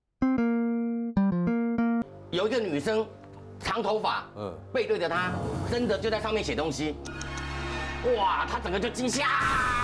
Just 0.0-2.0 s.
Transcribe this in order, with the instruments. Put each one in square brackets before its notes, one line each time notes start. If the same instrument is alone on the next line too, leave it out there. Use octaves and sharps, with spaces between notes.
[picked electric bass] C4
A#3
G3
F3
A#3
A#3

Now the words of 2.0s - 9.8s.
有一个女生长头发，嗯嗯，背对着他，真的就在上面写东西。哇，他整个就惊吓，